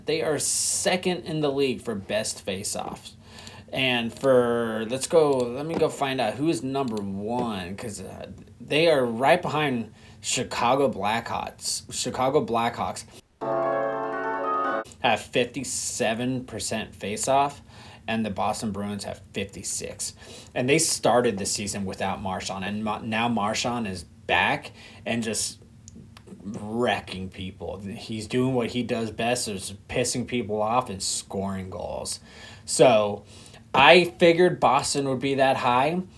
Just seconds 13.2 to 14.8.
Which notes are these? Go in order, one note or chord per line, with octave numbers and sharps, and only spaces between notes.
C#3 F3 A3 C4 A4
F4
C#5
C5
C5
A4
F4
F#4
A4
C#5
D#5
F5
A2 F3 C4 F#5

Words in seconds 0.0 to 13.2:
They are second in the league for best face offs. And for, let's go, let me go find out who is number one because uh, they are right behind Chicago Blackhawks. Chicago Blackhawks